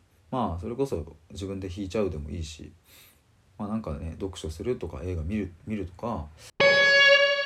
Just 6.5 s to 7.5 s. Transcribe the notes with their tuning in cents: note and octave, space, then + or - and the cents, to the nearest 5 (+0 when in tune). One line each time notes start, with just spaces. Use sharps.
C#5 +20